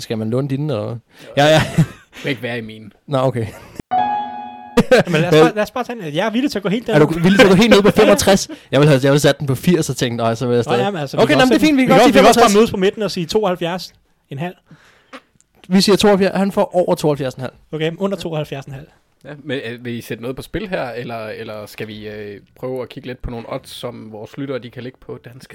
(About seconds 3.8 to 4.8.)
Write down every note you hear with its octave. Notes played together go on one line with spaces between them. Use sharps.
F#5
G#5